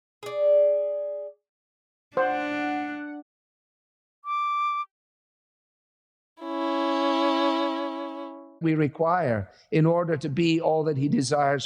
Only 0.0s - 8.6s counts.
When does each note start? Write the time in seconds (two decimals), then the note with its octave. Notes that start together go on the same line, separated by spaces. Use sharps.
0.23 G#4 D5
2.17 D4 C5 F#5
4.25 D6
6.44 C#4 E4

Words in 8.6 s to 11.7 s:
we require in order to be all that He desires